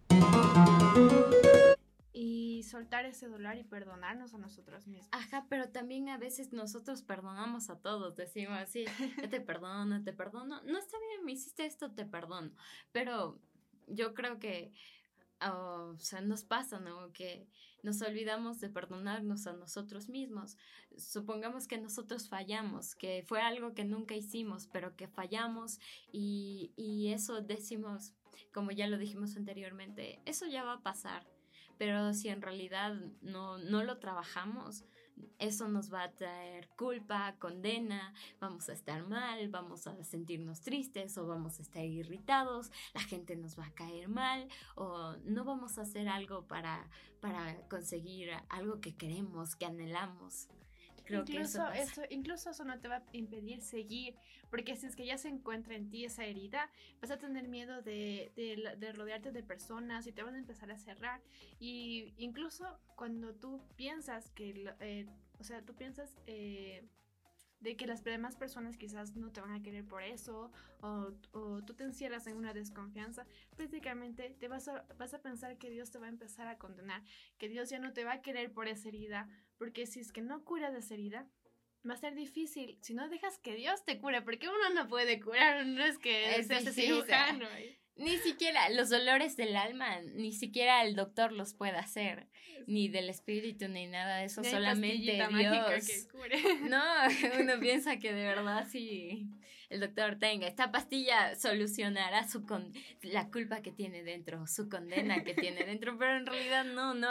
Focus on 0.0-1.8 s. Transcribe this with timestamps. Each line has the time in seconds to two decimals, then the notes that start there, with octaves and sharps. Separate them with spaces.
0.10 F#3
0.21 G#3
0.33 A#3
0.43 G#3
0.55 F3
0.66 G#3
0.80 G#3
0.95 B3
1.09 C#4
1.32 B4
1.43 C#5
1.54 C#5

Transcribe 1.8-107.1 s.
y soltar ese dolor y perdonarnos a nosotros mismos. Ajá, pero también a veces nosotros perdonamos a todos, decimos así, te perdono, te perdono, no está bien, me hiciste esto, te perdono, pero yo creo que, o sea, nos pasa, ¿no? Que nos olvidamos de perdonarnos a nosotros mismos. Supongamos que nosotros fallamos, que fue algo que nunca hicimos, pero que fallamos y, y eso decimos, como ya lo dijimos anteriormente, eso ya va a pasar pero si en realidad no, no lo trabajamos, eso nos va a traer culpa, condena, vamos a estar mal, vamos a sentirnos tristes o vamos a estar irritados, la gente nos va a caer mal o no vamos a hacer algo para, para conseguir algo que queremos, que anhelamos incluso eso, incluso eso no te va a impedir seguir, porque si es que ya se encuentra en ti esa herida, vas a tener miedo de, de, rodearte de personas y te van a empezar a cerrar. Y incluso cuando tú piensas que, eh, o sea, tú piensas eh, de que las demás personas quizás no te van a querer por eso o, tú te encierras en una desconfianza, prácticamente te vas a, vas a pensar que Dios te va a empezar a condenar, que Dios ya no te va a querer por esa herida, porque si es que no cura de esa herida, va a ser difícil. Si no dejas que Dios te cure, porque uno no puede curar, no es que sea cirujano. Ni siquiera los dolores del alma, ni siquiera el doctor los puede hacer, ni del espíritu, ni nada de eso, solamente Dios. No, uno piensa que de verdad si el doctor tenga esta pastilla solucionará su con la culpa que tiene dentro, su condena que tiene dentro, pero en realidad no, no